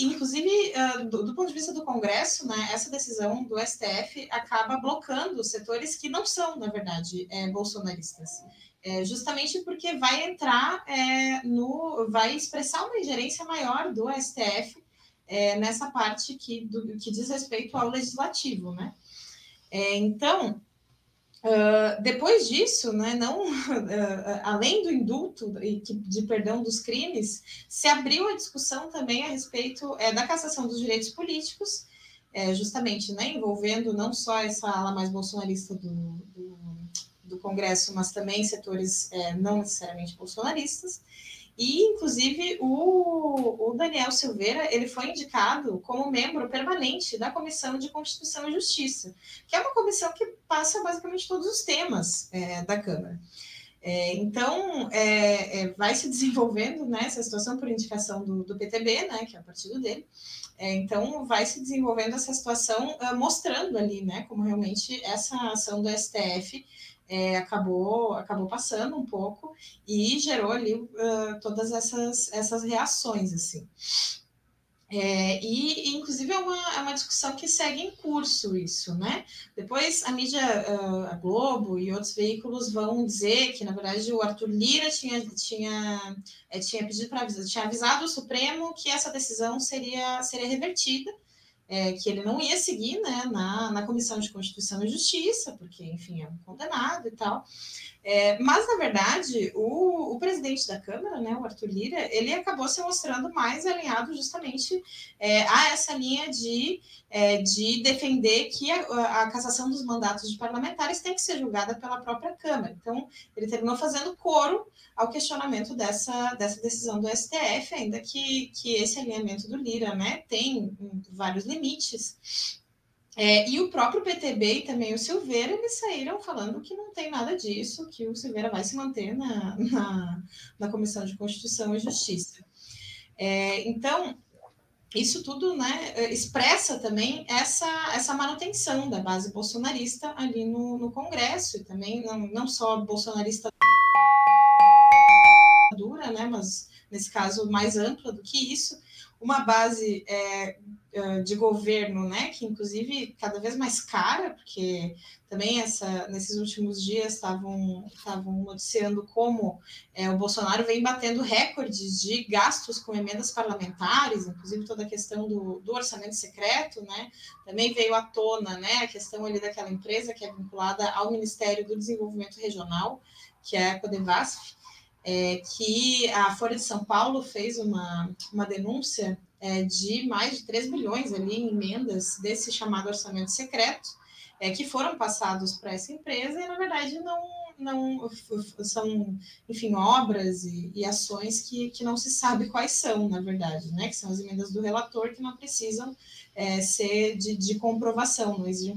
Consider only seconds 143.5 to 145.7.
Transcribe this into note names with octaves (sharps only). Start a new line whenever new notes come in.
C#6 B6
G#5
G#5
G#5
G#5 C#7
D7
G#5 D7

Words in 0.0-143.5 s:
inclusive, uh, do, do, ponto de vista do Congresso, né, essa decisão do STF acaba blocando setores que não são, na verdade, é, bolsonaristas. É, justamente porque vai entrar é, no. vai expressar uma ingerência maior do STF é, nessa parte que, do, que diz respeito ao legislativo, né? É, então, Uh, depois disso, né, não, uh, além do indulto e de perdão dos crimes, se abriu a discussão também a respeito é, da cassação dos direitos políticos, é, justamente né, envolvendo não só essa ala mais bolsonarista do, do, do Congresso, mas também setores é, não necessariamente bolsonaristas. E, inclusive, o, o, Daniel Silveira ele foi indicado como membro permanente da Comissão de Constituição e Justiça, que é uma comissão que passa basicamente todos os temas é, da Câmara. É, então, é, é vai se desenvolvendo né, essa situação por indicação do, do PTB, né, que é o partido dele. É, então, vai se desenvolvendo essa situação, uh, mostrando ali né, como realmente essa ação do STF é, acabou, acabou passando um pouco e gerou ali uh, todas essas, essas reações, assim. É, e, inclusive, é uma, é uma discussão que segue em curso isso, né? Depois, a mídia, uh, a Globo e outros veículos vão dizer que, na verdade, o Arthur Lira tinha, tinha, é, tinha pedido para avisar, tinha avisado o Supremo que essa decisão seria, seria revertida, é, que ele não ia seguir né, na, na Comissão de Constituição e Justiça, porque, enfim, é um condenado e tal. É, mas, na verdade, o, o, presidente da Câmara, né, o Arthur Lira, ele acabou se mostrando mais alinhado justamente é, a essa linha de, é, de defender que a, a, cassação dos mandatos de parlamentares tem que ser julgada pela própria Câmara. Então, ele terminou fazendo coro ao questionamento dessa, dessa decisão do STF, ainda que, que esse alinhamento do Lira né, tem vários limites. É, e o próprio PTB e também o Silveira, eles saíram falando que não tem nada disso, que o Silveira vai se manter na, na, na Comissão de Constituição e Justiça. É, então, isso tudo né, expressa também essa, essa manutenção da base bolsonarista ali no, no Congresso, e também não, não só bolsonarista